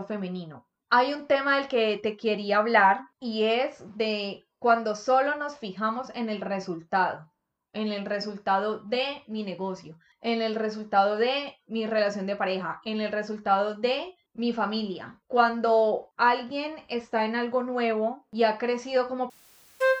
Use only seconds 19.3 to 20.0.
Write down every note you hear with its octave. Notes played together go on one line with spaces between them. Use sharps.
C5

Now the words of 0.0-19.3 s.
femenino. Hay un tema del que te quería hablar y es de cuando solo nos fijamos en el resultado, en el resultado de mi negocio, en el resultado de mi relación de pareja, en el resultado de mi familia. Cuando alguien está en algo nuevo y ha crecido como